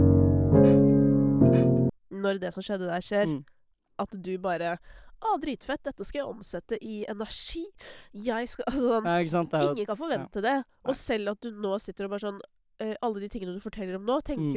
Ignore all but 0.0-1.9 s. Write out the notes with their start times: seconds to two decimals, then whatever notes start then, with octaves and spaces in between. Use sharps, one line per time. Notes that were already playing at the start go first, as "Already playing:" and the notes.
Already playing: F#1 F#2 D#3 A#3
0.52 C#3 G#3 C#4 G#4 C5
1.41 C3 F3 A#3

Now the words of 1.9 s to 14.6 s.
når det som skjedde der skjer, Mm. at du bare Å, dritfett, dette skal jeg omsette i energi. Jeg skal Altså sånn Ja, Ingen kan forvente det. Og selv at du nå sitter og bare sånn eh, Alle de tingene du forteller om nå, tenker Mm.